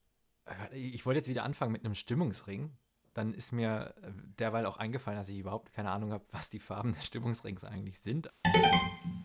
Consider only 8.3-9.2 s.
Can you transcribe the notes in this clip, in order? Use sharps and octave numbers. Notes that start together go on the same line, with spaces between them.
A5
A4
G5
C6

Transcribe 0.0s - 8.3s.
ich wollte jetzt wieder anfangen mit einem Stimmungsring. Dann ist mir äh, derweil auch eingefallen, dass ich überhaupt keine Ahnung habe, was die Farben des Stimmungsrings eigentlich sind.